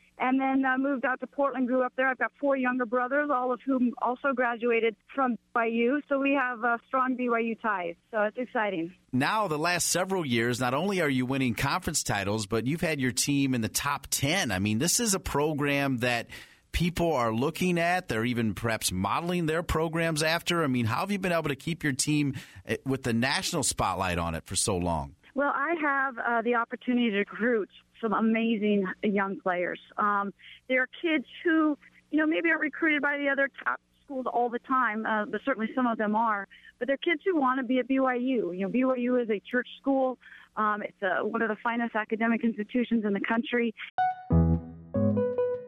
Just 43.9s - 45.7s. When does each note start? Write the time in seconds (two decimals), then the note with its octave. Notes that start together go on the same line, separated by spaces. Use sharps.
43.98 F#5
44.30 E2 E3 B3
44.94 G#2 G#3 B3 C#5
45.17 B4
45.38 B4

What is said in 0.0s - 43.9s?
and then uh, moved out to Portland, grew up there. I've got four younger brothers, all of whom also graduated from BYU. So we have uh, strong BYU ties. So it's exciting. Now, the last several years, not only are you winning conference titles, but you've had your team in the top 10. I mean, this is a program that people are looking at. They're even perhaps modeling their programs after. I mean, how have you been able to keep your team eh, with the national spotlight on it for so long? Well, I have uh, the opportunity to recruit some amazing young players. Um, there are kids who, you know, maybe aren't recruited by the other top schools all the time, uh, but certainly some of them are. But they're kids who want to be at BYU. You know, BYU is a church school. Um, it's a, one of the finest academic institutions in the country,